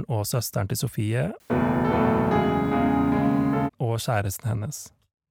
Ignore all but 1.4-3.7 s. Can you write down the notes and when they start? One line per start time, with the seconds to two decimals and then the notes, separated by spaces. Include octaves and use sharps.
1.50 F#1 E2 B2 F#3 A3 B4
1.85 A4
1.90 F#1 E2 B2 F#3 A3 B4
2.31 E2 C#3 G#3 G#4
2.71 E2 C#3 G#3 G#4
3.12 D#2 C#3 G#3
3.53 C#3 A4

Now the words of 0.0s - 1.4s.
og søsteren til Sofie